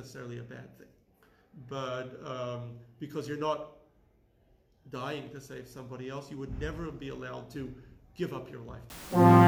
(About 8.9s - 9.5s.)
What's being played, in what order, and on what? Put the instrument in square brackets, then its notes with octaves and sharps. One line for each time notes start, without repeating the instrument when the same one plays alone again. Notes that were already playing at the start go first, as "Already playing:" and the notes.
[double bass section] A2 G3 C4 [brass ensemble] F3